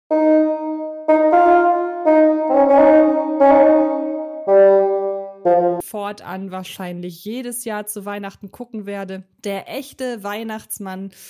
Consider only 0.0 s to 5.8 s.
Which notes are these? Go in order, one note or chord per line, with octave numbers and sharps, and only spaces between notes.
D#4
D#4
F4
D#4
C4
C#4
C#4
D#4
C#4
D#4
G3
F3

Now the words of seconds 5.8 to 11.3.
fortan wahrscheinlich jedes Jahr zu Weihnachten gucken werde. Der echte Weihnachtsmann